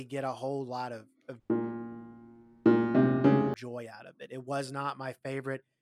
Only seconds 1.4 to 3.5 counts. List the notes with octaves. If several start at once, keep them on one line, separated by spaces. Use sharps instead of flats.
A#2
A#2
C3
C#3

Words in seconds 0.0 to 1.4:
get a whole lot of, of